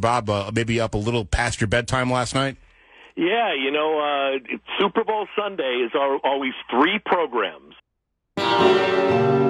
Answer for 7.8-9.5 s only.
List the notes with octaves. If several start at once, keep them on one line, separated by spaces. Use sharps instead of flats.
A#2 G3 E4
F#2 G3 A3 F#4 A4
A#2 C#3 A5